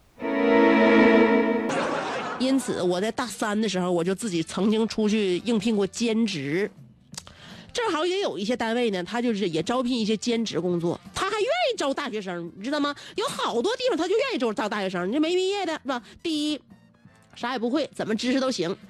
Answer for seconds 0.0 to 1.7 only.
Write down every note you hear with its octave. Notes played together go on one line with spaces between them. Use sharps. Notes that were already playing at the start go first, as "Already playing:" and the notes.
A3 B3 C#4 E4 A4 A#4